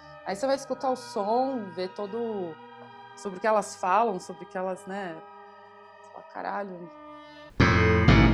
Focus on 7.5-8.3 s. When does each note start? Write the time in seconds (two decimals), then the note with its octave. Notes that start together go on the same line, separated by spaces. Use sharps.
7.60 F2 A2
8.08 A1 G#2 B2